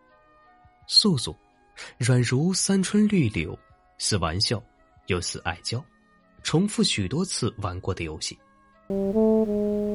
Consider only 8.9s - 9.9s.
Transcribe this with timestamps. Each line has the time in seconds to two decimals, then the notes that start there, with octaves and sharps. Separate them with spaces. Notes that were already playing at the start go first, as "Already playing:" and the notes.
Already playing: G3
9.14 A3
9.46 G#3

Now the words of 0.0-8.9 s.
素素，软如三春绿柳，似玩笑又似爱娇，重复许多次玩过的游戏。